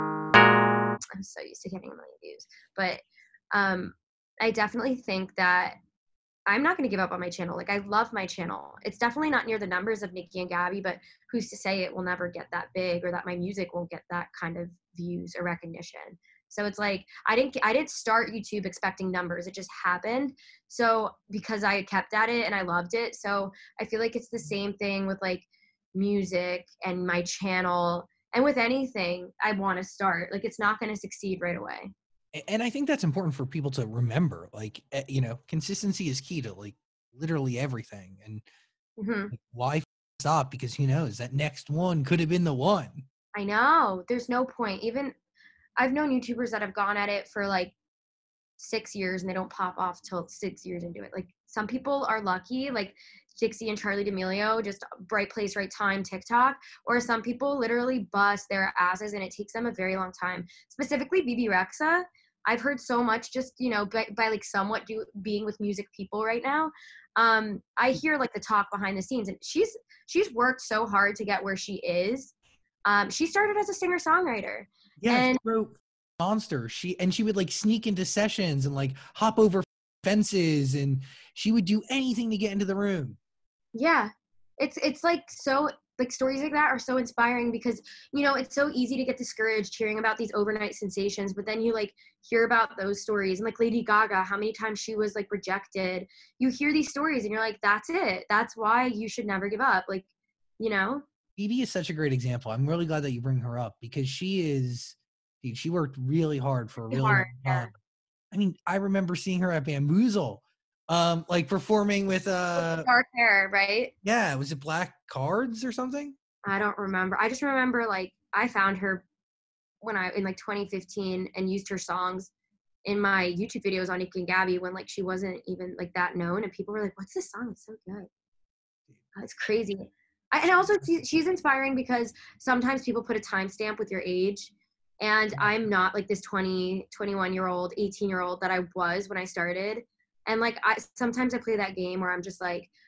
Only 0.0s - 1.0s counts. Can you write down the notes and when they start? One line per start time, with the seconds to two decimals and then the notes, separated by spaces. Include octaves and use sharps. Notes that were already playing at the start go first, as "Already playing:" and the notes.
Already playing: D#3 G#3
0.34 A#2 G#3 F#4 A#4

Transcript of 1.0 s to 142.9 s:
I'm so used to getting a million views. But um, I definitely think that I'm not going to give up on my channel. Like I love my channel. It's definitely not near the numbers of Niki and Gabi, but who's to say it will never get that big or that my music won't get that kind of views or recognition. So it's like I didn't I didn't start YouTube expecting numbers. It just happened. So because I kept at it and I loved it. So I feel like it's the same thing with like music and my channel and with anything I want to start. Like it's not going to succeed right away. And I think that's important for people to remember. Like, eh, you know, consistency is key to like literally everything. And hmm like, why stop? Because who knows? That next one could have been the one. I know. There's no point. Even I've known YouTubers that have gone at it for like six years and they don't pop off till six years into it. Like some people are lucky, like Dixie and Charli D'Amelio, just right place, right time, TikTok. Or some people literally bust their asses and it takes them a very long time. Specifically, Bebe Rexha. I've heard so much just you know by, by like somewhat do, being with music people right now. Um, I hear like the talk behind the scenes, and she's she's worked so hard to get where she is. Um, she started as a singer songwriter. Yeah, And- she wrote monster. She and she would like sneak into sessions and like hop over fences, and she would do anything to get into the room. Yeah, it's it's like so like stories like that are so inspiring because you know it's so easy to get discouraged hearing about these overnight sensations, but then you like hear about those stories and like Lady Gaga, how many times she was like rejected. You hear these stories and you're like, that's it. That's why you should never give up. Like, you know. Bebe is such a great example. I'm really glad that you bring her up because she is, dude, she worked really hard for a Really hard, long time. I mean, I remember seeing her at Bamboozle, um, like performing with uh, Dark hair, right? yeah, was it Black Cards or something? I don't remember. I just remember like I found her when I in like 2015 and used her songs in my YouTube videos on Niki and Gabi when like she wasn't even like that known and people were like, "What's this song? It's so good." Oh, It's crazy. I- And also, she- she's inspiring because sometimes people put a timestamp with your age, and I'm not like this 20, 21 year old, 18 year old that I was when I started. And like, I sometimes I play that game where I'm just like,